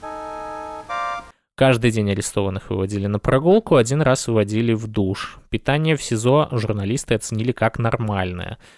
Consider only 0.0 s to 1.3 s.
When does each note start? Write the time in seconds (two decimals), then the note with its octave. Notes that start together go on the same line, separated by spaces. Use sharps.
0.02 D#4 A4 G#5
0.89 C5 D5 F5 A#5 D6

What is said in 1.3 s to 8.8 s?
Каждый день арестованных выводили на прогулку, один раз выводили в душ. Питание в СИЗО журналисты оценили как нормальное.